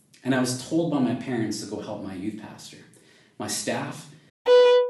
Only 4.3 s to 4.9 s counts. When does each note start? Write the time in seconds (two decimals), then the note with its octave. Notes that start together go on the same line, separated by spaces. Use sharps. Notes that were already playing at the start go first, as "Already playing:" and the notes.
4.47 B4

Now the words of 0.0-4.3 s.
And I was told by my parents to go help my youth pastor. My staff,